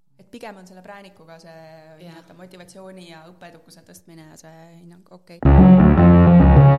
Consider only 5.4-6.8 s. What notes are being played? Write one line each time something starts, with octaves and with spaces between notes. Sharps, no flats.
C#2
F#3
D2
F2
F3
C#2
C#3